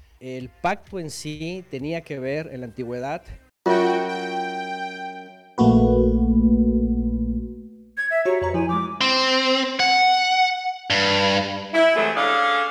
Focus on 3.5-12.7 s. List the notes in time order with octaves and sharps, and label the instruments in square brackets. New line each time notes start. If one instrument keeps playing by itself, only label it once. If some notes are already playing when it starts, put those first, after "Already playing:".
[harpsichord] F#2 [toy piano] F4 [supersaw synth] F#4 G5
[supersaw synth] G5
[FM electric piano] A#1 A3 A#3 F#4 B4
[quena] G#6
E5
[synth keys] F#4 G4 A#5 [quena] C#5
[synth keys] F2 B4 A#5 [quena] C#5
[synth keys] F3 E4 [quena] G#5
[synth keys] F3 G#3 [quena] D6
[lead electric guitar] C4
F#5
G2
[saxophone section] E4
C3 E3 F#3 G#3 A3
C#4 D4 G#4 A4 F5